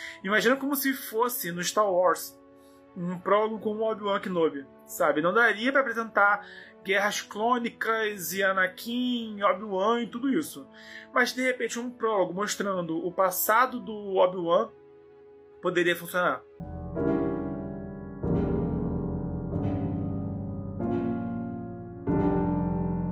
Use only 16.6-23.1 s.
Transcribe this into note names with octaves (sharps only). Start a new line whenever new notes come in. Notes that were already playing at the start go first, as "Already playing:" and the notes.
Already playing: F1 E2
D3 G3 C#4 E4 A#4
F1 E2 C#3 G3 A#3
A1 G2 D3
A#2 F3 C#4 F4
F1 F2 D3 G3 D4